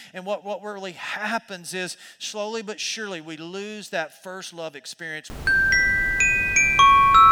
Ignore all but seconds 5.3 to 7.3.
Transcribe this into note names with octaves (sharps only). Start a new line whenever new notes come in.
G6
B6
D#7
D7
C#6
E6